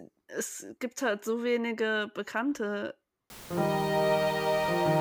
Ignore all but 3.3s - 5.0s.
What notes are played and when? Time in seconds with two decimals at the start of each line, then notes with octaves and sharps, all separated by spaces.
3.50 F3
3.57 D#3 G3 G4 A#4 D#5
4.68 F3
4.85 D#3